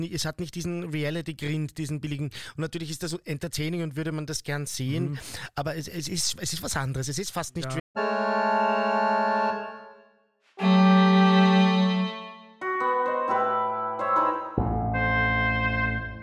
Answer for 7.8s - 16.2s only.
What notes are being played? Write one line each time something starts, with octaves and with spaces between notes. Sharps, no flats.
G#3 A3 C#5 A5 F6
F#3 A3 G4
F#4
B3
C5 D#5
A2 E4 G4 B4
C5 C#5 E5
D#4 E4 G#4 B4
A1 F2 A2
C5